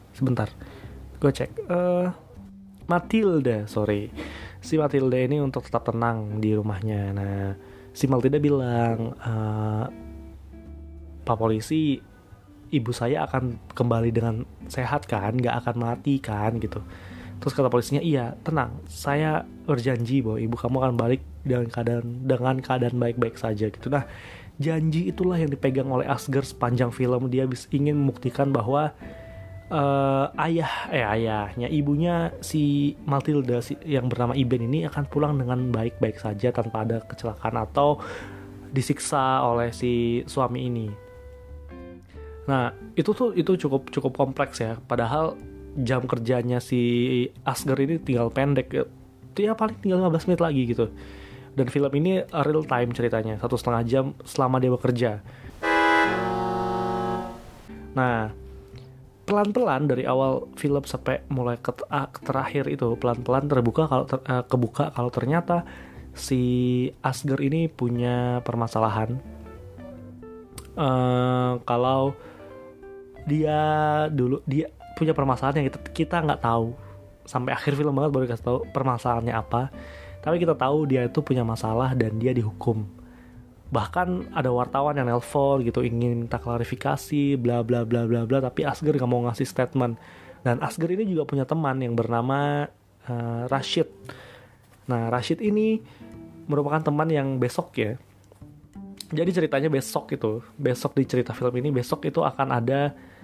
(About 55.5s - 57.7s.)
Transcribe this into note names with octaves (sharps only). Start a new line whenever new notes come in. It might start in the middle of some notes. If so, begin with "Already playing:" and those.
E4 G#4 B4 C5 D5 E5
A#2 F#3